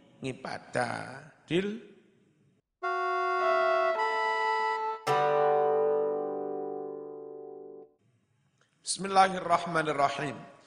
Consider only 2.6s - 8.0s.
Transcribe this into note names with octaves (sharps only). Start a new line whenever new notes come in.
F#4 F5
E5
A4 B5
D3 G3 B3 F#4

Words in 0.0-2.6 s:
ngibadah. Dil